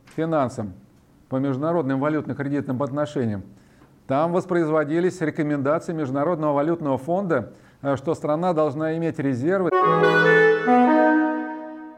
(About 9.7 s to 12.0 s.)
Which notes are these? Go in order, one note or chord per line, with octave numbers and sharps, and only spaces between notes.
F#4
G#2 E3 G#4
B4
A4
B3
D#4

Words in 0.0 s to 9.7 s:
финансам, по международным валютно-кредитным отношениям. Там воспроизводились рекомендации Международного валютного фонда Э, что страна должна иметь резервы